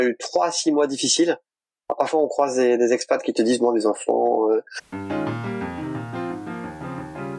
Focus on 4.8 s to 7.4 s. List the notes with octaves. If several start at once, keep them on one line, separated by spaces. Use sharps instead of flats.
G2
D#3 G#3 C#4 F4
A#2
G3 A#3
F2
D#3
C3
A#2
F3 C4 F4
G#2
F3 A#3
D#2
C#3 F3 C4
D#2
C#3 G3 C#4 F4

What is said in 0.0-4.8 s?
eu trois, six mois difficiles. Alors, parfois, on croise des, des, expats qui te disent, moi, mes enfants, euh,